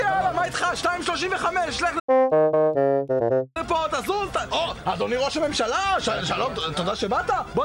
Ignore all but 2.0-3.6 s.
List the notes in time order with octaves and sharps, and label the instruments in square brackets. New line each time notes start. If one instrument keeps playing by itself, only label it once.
[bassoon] C4
D#3
D#3
C#3
C3
A#2
C3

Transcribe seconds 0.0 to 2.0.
יאללה, מה איתך? 2.35, לך